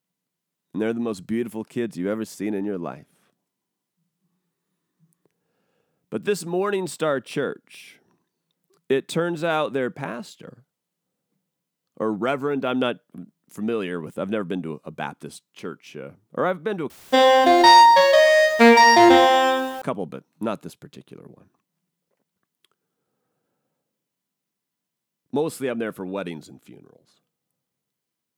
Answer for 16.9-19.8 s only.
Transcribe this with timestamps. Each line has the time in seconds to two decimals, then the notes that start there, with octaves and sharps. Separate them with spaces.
17.13 C4
17.46 F4
17.64 A#5
17.96 C#5
18.13 D#5
18.60 A#3
18.77 A#5
18.96 F4
19.10 C4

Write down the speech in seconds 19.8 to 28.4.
couple, but not this particular one. Mostly I'm there for weddings and funerals.